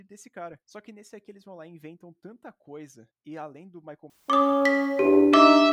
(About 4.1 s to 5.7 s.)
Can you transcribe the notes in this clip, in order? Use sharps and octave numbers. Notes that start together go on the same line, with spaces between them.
C#4 D6 D#6
B6
E2 D4 G4
D#4 E5 D6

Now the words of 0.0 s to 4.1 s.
desse cara. Só que nesse aqui eles vão lá e inventam tanta coisa, e além do Michael